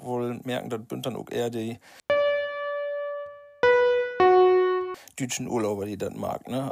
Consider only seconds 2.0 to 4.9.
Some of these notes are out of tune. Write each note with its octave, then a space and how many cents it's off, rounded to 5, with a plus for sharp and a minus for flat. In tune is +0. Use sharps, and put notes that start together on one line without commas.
D5 -30
B4 -15
F#4 -10